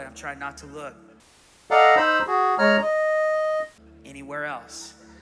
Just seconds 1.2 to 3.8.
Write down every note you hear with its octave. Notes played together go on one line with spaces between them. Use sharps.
A4 D5 D#5 F5 F#5 A#5
D#4 C5 B5 E6
F#4 G#4
G#3 C#5 A#5 F6
D#5